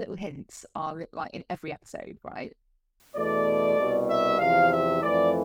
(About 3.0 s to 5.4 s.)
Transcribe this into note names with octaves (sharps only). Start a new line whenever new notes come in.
E2 B2 A3 D5
C2 B2 G3
E5
E2 C3 F3 F5
E5
F2 E3 A3 D5